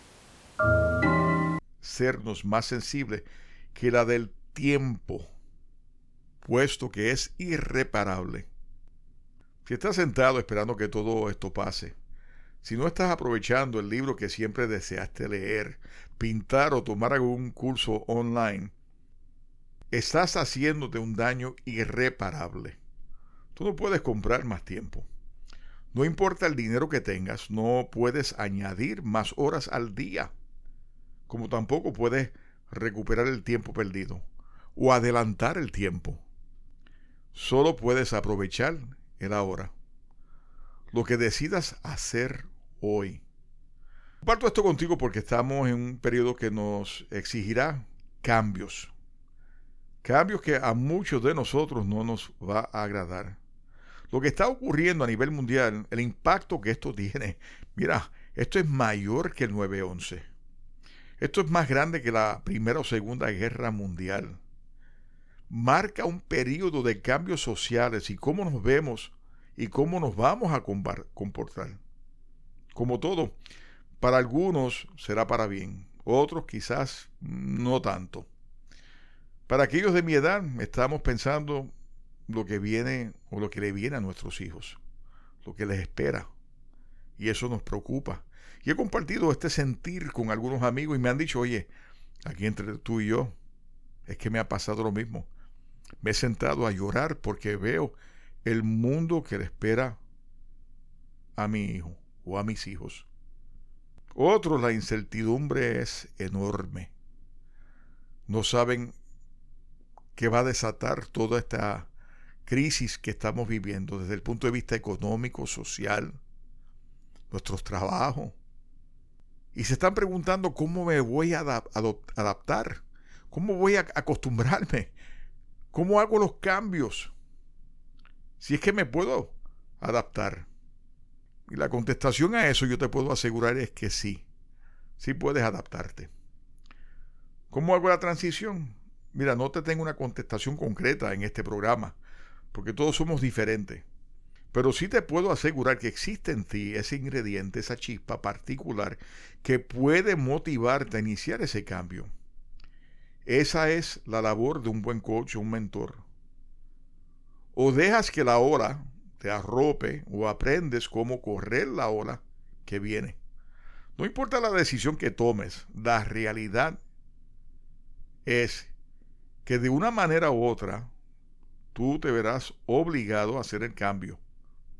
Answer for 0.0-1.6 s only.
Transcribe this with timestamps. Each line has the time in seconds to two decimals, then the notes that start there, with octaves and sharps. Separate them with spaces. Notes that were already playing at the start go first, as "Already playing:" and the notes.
0.59 E2 A2 D#5 D6 F6
1.02 E3 G3 C#4 D#4 C6 B6